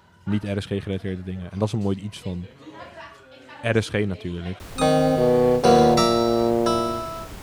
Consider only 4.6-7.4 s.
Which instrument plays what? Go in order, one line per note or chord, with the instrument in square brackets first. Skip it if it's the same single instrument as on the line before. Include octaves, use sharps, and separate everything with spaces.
[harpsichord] D#3 D#6 [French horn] C4
[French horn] B2
[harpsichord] D#2 A#3 B3 [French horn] A#2
[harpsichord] E5 A#5 D6
E4